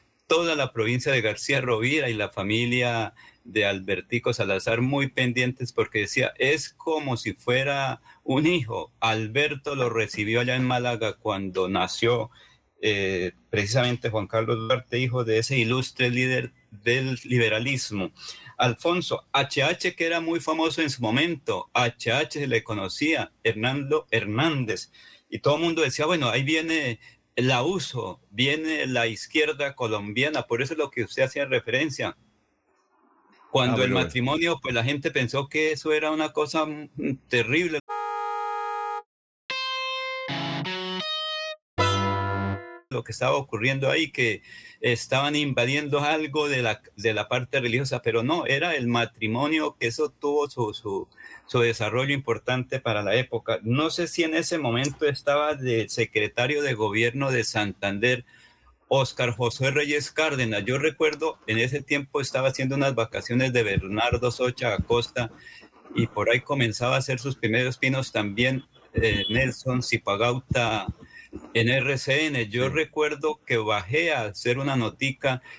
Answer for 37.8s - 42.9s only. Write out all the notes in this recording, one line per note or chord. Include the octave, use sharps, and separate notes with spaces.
G#4 A#4 G#5
C5
C#3 E3
F#3
D#5
G2 F4 B4 E5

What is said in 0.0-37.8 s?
toda la provincia de García Rovira y la familia de Albertico Salazar muy pendientes porque decía, es como si fuera un hijo. Alberto lo recibió allá en Málaga cuando nació eh, precisamente Juan Carlos Duarte, hijo de ese ilustre líder del liberalismo. Alfonso, HH, que era muy famoso en su momento, HH se le conocía, Hernando Hernández, y todo el mundo decía, bueno, ahí viene la uso, viene la izquierda colombiana, por eso es lo que usted hacía referencia. Cuando Ah, el matrimonio, pues la gente pensó que eso era una cosa mm, terrible